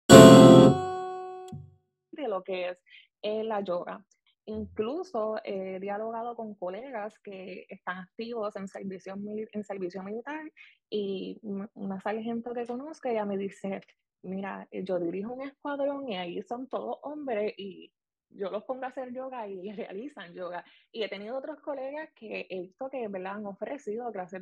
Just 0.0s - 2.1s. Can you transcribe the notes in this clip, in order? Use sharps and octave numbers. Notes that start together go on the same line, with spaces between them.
C#2 C3 F3 A3 C4 F#4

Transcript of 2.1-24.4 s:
de lo que es la yoga. Incluso he dialogado con colegas que están activos en servicio, en servicio militar y una sargento que conozco, ella me dice, mira, eh, yo dirijo un escuadrón y ahí son todos hombres y yo los pongo a hacer yoga y realizan yoga. Y he tenido otros colegas que he visto que ¿verdad? han ofrecido clases